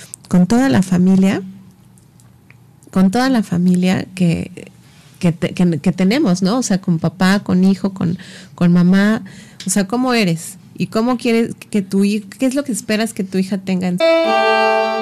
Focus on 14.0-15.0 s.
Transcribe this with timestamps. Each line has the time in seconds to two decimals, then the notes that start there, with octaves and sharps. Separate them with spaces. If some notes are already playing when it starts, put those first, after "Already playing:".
Already playing: E4
14.26 A3 G4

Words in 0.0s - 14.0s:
con toda la familia. Con toda la familia que, que, que tenemos, ¿no? O sea, con papá, con hijo, con, con mamá. O sea, ¿cómo eres? Y cómo quieres que tu qué es lo que esperas que tu hija tenga en